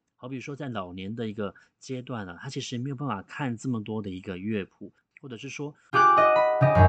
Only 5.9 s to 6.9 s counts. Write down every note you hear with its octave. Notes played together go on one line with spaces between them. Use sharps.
F4 G4 G#4 D6 F#6 D7
D#5 F#5
B5
C#3 G4 D#5
G#1 F#2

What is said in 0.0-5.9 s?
好比说，在老年的一个阶段呢，他其实没有办法看这么多的一个乐谱，或者是说